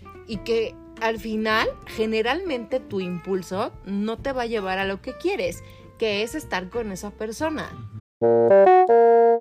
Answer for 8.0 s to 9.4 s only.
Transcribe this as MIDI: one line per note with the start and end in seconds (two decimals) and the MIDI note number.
8.22 8.47 46
8.50 8.66 55
8.66 8.82 66
8.89 9.37 58